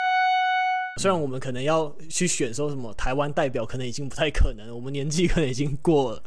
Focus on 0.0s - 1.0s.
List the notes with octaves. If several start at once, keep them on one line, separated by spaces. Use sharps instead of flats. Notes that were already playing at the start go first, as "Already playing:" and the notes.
Already playing: F#5